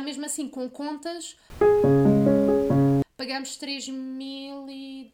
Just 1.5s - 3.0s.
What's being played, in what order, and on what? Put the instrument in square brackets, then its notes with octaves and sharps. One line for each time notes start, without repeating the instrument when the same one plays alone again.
[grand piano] G#4
C#3
G#3
C#4
G#4
C#3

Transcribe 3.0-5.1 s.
pagamos 3 mil e...